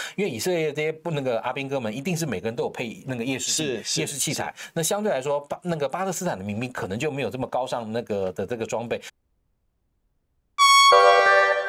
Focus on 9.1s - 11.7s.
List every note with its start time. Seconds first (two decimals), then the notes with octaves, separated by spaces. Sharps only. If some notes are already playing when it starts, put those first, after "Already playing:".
10.59 C#6
10.92 G4 B4 D5 F5
11.26 D5 G5 A5